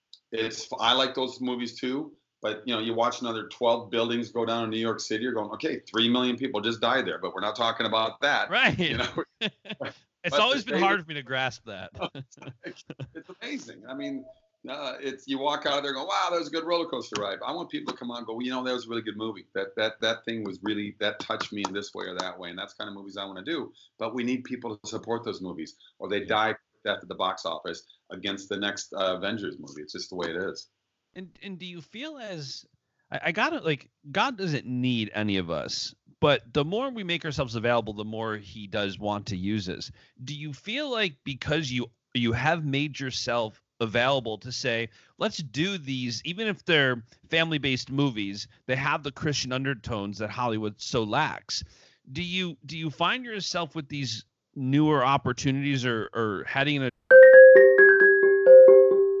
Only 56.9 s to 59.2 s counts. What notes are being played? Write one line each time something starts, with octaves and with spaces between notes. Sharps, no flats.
C5 G6
A#6
C5 G#6
G4 A#6
G4 G#6
G6
G4 G#6
G4
C5
G4
G4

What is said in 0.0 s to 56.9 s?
it's I like those movies too. But you know, you watch another 12 buildings go down in New York City. You're going, okay, three million people just died there, but we're not talking about that. Right. You know, it's always been hard for me to grasp that. it's amazing. I mean, uh, it's you walk out of there and go, wow, that was a good roller coaster ride. I want people to come out and go, well, you know, that was a really good movie. That that that thing was really that touched me in this way or that way, and that's kind of movies I want to do. But we need people to support those movies, or they die at the box office against the next uh, Avengers movie. It's just the way it is. And and do you feel as I, I gotta like God doesn't need any of us, but the more we make ourselves available, the more He does want to use us. Do you feel like because you you have made yourself available to say let's do these even if they're family based movies they have the christian undertones that hollywood so lacks do you do you find yourself with these newer opportunities or or heading in a